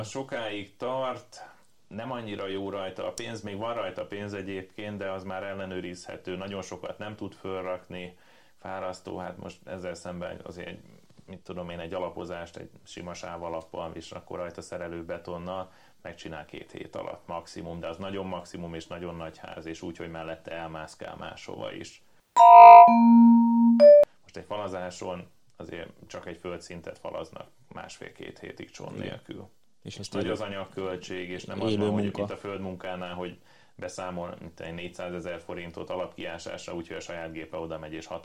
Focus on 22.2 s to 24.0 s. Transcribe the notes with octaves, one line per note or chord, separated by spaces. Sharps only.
F5 A#5 B5
A#3
D5